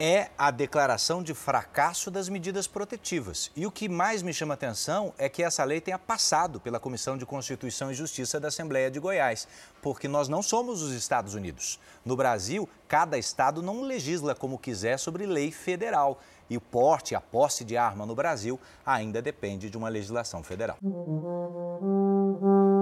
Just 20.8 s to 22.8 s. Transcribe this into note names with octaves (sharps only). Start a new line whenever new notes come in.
G3
F3
D#3
F3
F3
G3
F3
G3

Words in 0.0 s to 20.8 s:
É a declaração de fracasso das medidas protetivas. E o que mais me chama atenção é que essa lei tenha passado pela Comissão de Constituição e Justiça da Assembleia de Goiás, porque nós não somos os Estados Unidos. No Brasil, cada estado não legisla como quiser sobre lei federal e o porte, a posse de arma no Brasil ainda depende de uma legislação federal.